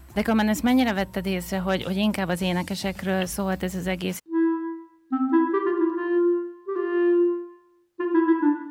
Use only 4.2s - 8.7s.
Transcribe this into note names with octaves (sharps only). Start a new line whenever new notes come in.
E4
C4
E4
G4
F4
E4
F4
G4
F4
F4
E4
E4
D4